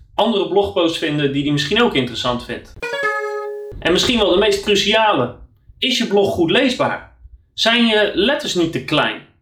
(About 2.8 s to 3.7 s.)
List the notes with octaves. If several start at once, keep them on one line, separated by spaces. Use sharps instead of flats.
A#4
C#5
G#4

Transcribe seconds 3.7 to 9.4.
En misschien wel de meest cruciale. Is je blog goed leesbaar? Zijn je letters niet te klein?